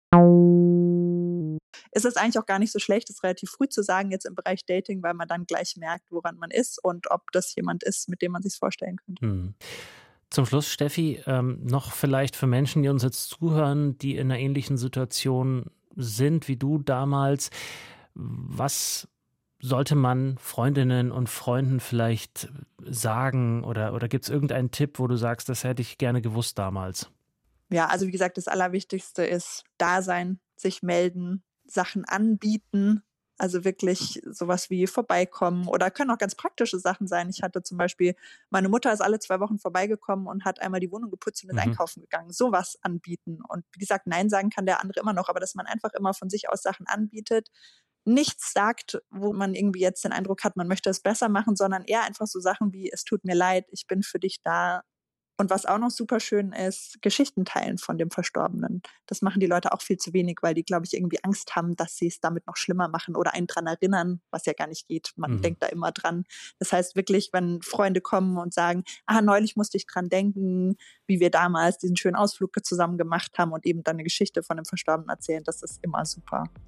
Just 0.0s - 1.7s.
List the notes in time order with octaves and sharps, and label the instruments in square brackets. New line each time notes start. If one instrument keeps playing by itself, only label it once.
[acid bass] F3
D#3